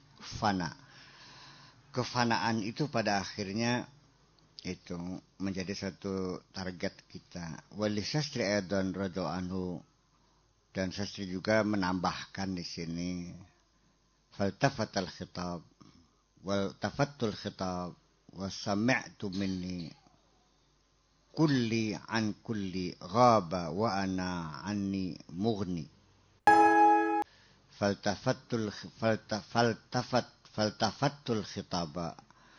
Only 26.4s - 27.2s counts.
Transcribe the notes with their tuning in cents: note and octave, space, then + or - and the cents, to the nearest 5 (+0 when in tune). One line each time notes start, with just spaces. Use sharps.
E4 +0 A4 -45 G#5 +0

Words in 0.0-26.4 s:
Fana. Kefanaan itu pada akhirnya itu menjadi satu target kita. Wali sastri edan radho anhu dan sastri juga menambahkan di sini faltafatal khitab wal tafatul khitab wasami'tu minni kulli an kulli ghaba wa ana anni mughni.